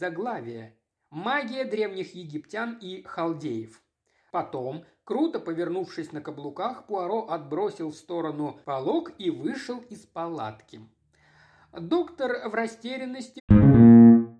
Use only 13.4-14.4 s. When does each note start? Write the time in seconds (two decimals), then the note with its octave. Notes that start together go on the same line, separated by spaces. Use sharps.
13.51 G#2
13.62 C#3
13.74 A#2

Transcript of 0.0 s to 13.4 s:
заглавие. «Магия древних египтян и халдеев». Потом, круто повернувшись на каблуках, Пуаро отбросил в сторону полог и вышел из палатки. Доктор в растерянности